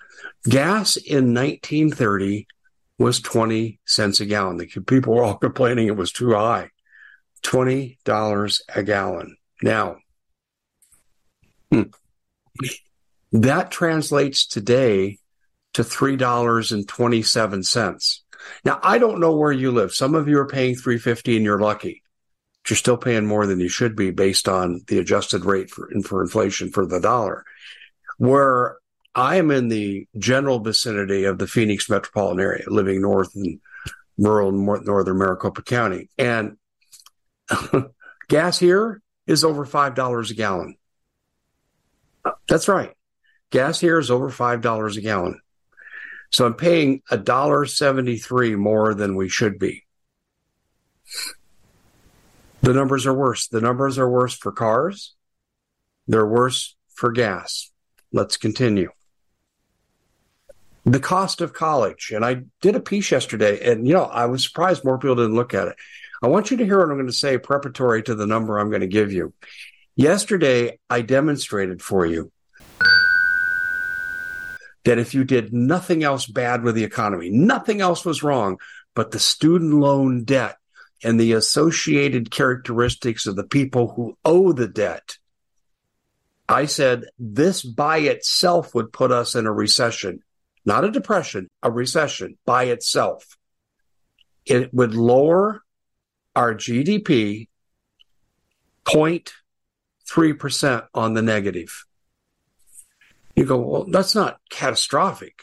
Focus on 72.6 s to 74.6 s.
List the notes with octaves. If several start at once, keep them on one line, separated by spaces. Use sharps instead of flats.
F#6 G6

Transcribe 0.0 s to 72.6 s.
Gas in 1930 was 20 cents a gallon. The people were all complaining it was too high. $20 a gallon. Now, Hmm. That translates today to $3.27. Now, I don't know where you live. Some of you are paying 350 and you're lucky. But you're still paying more than you should be based on the adjusted rate for, for inflation for the dollar. Where I am in the general vicinity of the Phoenix metropolitan area, living north in rural northern Maricopa County. And gas here is over $5 a gallon. That's right. Gas here is over $5 a gallon. So I'm paying a dollar seventy-three more than we should be. The numbers are worse. The numbers are worse for cars. They're worse for gas. Let's continue. The cost of college. And I did a piece yesterday and, you know, I was surprised more people didn't look at it. I want you to hear what I'm going to say preparatory to the number I'm going to give you. Yesterday, I demonstrated for you